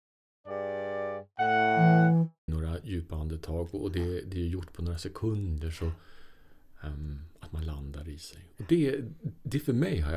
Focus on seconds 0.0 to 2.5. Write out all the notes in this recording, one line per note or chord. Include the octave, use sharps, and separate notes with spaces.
G2 G#4 D5
A2 F#5
E3